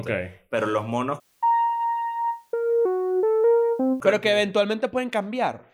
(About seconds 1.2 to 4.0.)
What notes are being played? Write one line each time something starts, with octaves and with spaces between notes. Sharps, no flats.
A#5
A#4
F#4
A4
A#4
C4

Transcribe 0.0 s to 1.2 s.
Ok. Pero los monos...